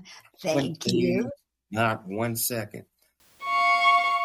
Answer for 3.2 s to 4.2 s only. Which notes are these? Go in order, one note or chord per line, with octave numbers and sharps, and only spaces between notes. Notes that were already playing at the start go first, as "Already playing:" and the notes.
F5 C#6